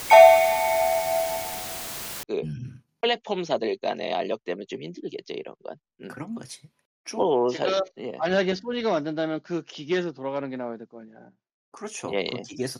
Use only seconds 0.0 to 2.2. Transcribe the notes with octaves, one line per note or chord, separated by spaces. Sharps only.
E5 F#5 A5 C#7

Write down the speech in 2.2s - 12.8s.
그 음, 플랫폼사들 간의 알력 때문에 좀 힘들겠죠, 이런 건. 음. 그런 거지. 좀, 어, 제가- 사- 예. 만약에 소니가 만든다면 그 기계에서 돌아가는 게 나와야 될거 아니야. 그렇죠. 예, 그 예. 기계에서